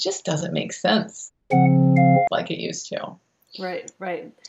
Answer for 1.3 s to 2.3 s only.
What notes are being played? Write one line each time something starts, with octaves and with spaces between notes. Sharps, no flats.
C#3 F3 C4 F#5
F5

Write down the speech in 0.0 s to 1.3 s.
just doesn't make sense